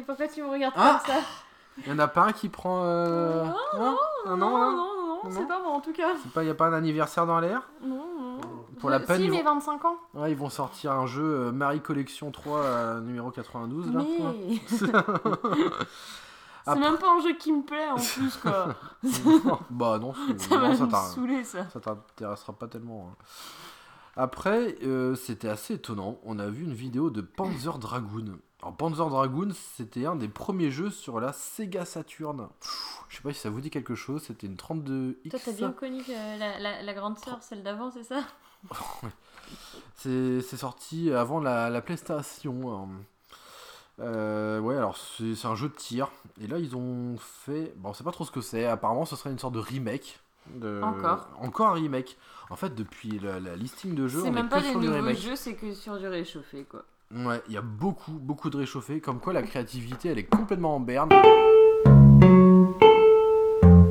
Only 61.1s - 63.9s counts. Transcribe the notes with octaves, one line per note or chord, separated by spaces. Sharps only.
G4
A4
C#2
F#3
A4
F2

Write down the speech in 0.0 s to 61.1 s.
Pourquoi tu me regardes Ah comme ça il y en a pas un qui prend. Euh... Non, hein non, Ah, non, non, non, hein non, Non. c'est pas moi en tout cas. C'est pas, y a pas un anniversaire dans l'air Non, non. Pour la peine, Si, ils mais vont- 25 ans. Ouais, ils vont sortir un jeu euh, Marie Collection 3 euh, numéro 92 là. Mais. C'est Après- même pas un jeu qui me plaît en plus quoi. bah non, Ça non, va ça me t'a- saouler ça. ça t'intéressera pas tellement. hein. Après, euh, c'était assez étonnant. On a vu une vidéo de Panzer Dragoon. Alors, Panzer Dragoon, c'était un des premiers jeux sur la Sega Saturn. Pfff, Je sais pas si ça vous dit quelque chose. C'était une 32X. Toi t'as bien connu que la, la, la grande sœur, celle d'avant, c'est ça? C'est c'est sorti avant la, la PlayStation. hein. Euh, ouais, alors c'est un jeu de tir. Et là, ils ont fait. Bon, on sait pas trop ce que c'est. Apparemment, ce serait une sorte de remake. De... Encore. Encore un remake. En fait, depuis la, la listing de jeux, C'est on même est pas que des sur nouveaux jeux, c'est que sur du réchauffé quoi. Ouais, il y a beaucoup, beaucoup de réchauffés. Comme quoi, la créativité, elle est complètement en berne.